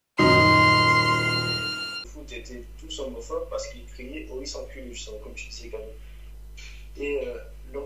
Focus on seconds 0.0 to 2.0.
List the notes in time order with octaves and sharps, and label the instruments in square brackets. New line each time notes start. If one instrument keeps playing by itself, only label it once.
[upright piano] D#1 F#2 [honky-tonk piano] D#4 [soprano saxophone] C6 [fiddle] F6